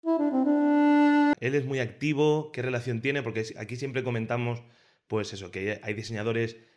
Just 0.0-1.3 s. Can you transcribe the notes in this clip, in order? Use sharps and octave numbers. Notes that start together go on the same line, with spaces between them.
E4
D4
C4
D4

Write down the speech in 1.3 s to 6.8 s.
Él es muy activo, ¿qué relación tiene? Porque aquí siempre comentamos, pues eso, que hay diseñadores